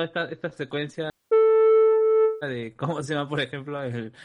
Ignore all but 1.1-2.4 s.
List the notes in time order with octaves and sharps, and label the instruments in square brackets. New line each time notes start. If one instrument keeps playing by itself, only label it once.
[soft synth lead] A4